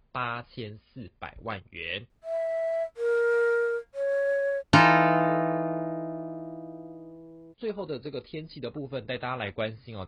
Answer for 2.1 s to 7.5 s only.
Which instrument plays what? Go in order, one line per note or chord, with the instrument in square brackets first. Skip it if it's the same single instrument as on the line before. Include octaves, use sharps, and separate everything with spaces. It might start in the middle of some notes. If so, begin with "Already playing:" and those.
[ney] E5
A#4
C#5
[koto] E3 D#4 F4 A4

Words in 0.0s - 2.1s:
八千四百万元。